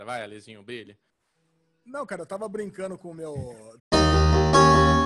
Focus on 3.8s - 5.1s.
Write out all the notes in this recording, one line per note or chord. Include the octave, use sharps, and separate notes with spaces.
D#2 D#4 D#5
D#2
D#2
D#2 C#4 C#5
D#2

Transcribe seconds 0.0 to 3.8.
Vai, Alezinho, brilhe. Não, cara, eu tava brincando com o meu.